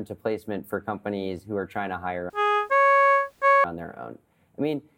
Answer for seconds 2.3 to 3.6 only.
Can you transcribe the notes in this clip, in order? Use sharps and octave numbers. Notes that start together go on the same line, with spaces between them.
G#4
C#5
C#5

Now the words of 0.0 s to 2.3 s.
to placement for companies who are trying to hire